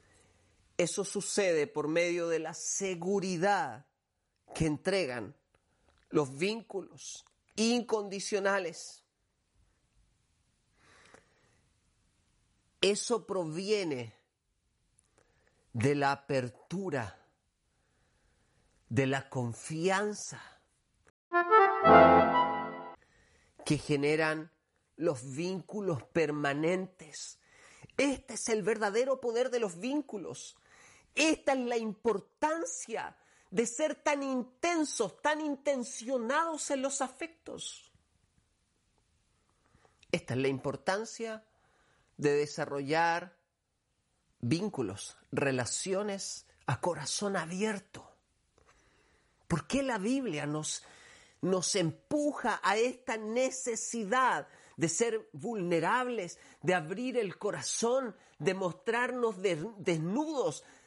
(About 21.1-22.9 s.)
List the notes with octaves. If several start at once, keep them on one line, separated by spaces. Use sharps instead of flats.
F4
A4
G4
F2 E3 A3 C4 E5
F5
E5
E5
B5